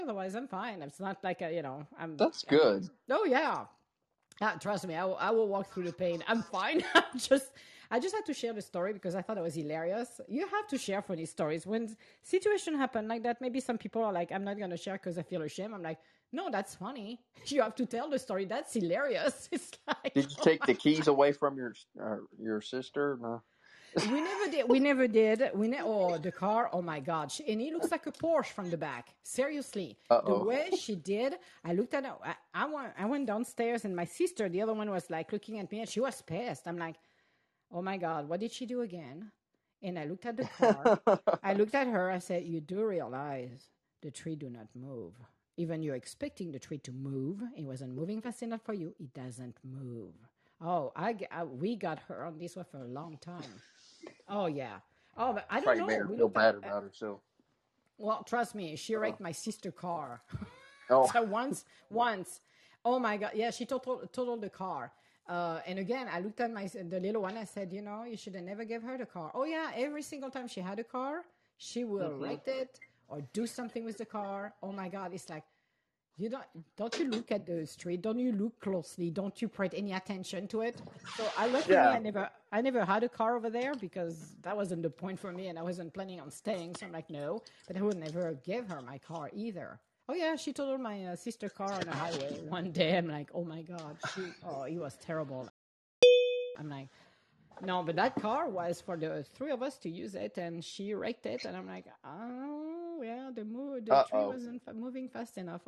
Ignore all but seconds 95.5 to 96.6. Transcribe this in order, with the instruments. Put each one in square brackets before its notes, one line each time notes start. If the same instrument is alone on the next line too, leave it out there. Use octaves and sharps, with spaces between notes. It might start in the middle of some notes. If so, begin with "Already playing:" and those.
[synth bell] B4